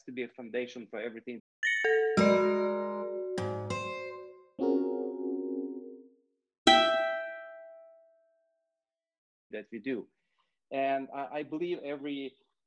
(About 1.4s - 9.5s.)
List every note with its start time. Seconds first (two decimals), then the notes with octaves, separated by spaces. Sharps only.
1.63 A6 A#6 C#7
1.84 A4
2.17 G#3 F#4 A#4 D5
3.38 G#2
3.70 C5
4.59 C4 C#4 F4 F#4 G#4 A#4
6.67 E5 G5